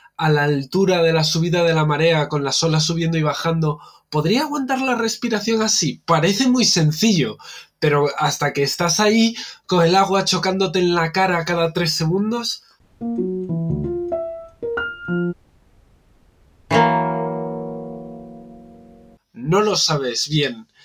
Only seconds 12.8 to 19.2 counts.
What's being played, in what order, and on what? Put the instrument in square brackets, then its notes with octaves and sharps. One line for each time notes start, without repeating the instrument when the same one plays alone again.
[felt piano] A#3
F#3
E3
D2
F4
E5
A#4
F6
F3
[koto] E3 F#3 A#3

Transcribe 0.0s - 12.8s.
a la altura de la subida de la marea, con las olas subiendo y bajando, ¿podría aguantar la respiración así? Parece muy sencillo, pero hasta que estás ahí, con el agua chocándote en la cara cada tres segundos,